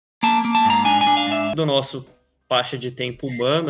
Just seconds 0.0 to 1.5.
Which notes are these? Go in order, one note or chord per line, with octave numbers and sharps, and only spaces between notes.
A#3 A5
A#3
A5
G#2 A#5
D4 G#5
G#5
D4
F5
G#2 E5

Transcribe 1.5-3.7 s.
do nosso faixa de tempo humano